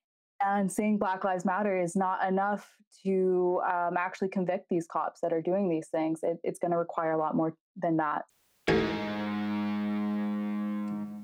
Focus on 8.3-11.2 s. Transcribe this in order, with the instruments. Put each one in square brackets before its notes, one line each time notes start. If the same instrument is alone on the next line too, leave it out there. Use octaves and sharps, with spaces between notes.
[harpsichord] A1 G#5 [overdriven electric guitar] G#2